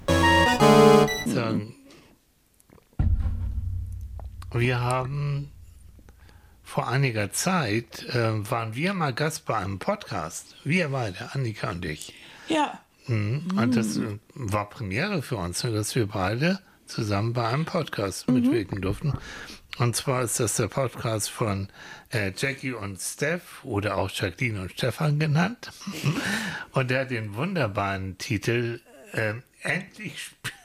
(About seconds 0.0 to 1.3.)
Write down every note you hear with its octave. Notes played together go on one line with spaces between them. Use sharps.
F2 E3 C#5
A#5
B3 B4
D3 G#3 A3 G#4
B6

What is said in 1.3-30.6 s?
Mm. sagen? Wir haben vor einiger Zeit, äh, waren wir mal Gast bei einem Podcast. Wir beide, Annika und ich. Ja, Mhm. Und das äh, war Premiere für uns, ne, dass wir beide zusammen bei einem Podcast mitwirken durften. Und zwar ist das der Podcast von äh, Jackie und Steph oder auch Jacqueline und Stefan genannt. Und der hat den wunderbaren Titel äh, Endlich,